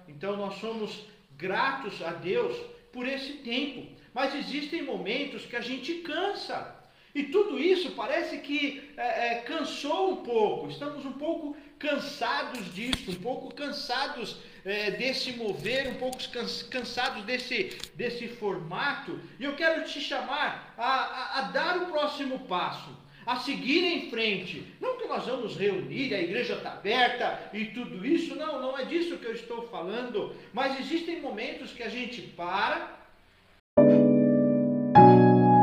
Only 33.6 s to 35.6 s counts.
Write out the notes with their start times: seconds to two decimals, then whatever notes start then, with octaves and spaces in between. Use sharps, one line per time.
33.77 D3 G#3 B3 D#4 D5
34.95 B2 F#3 D4 G#5